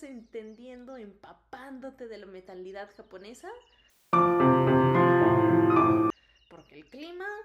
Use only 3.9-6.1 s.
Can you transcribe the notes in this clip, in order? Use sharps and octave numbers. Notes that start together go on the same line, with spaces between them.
F3 D6
C3
C3
F3 C6
A2
F3
D#6
A2 D6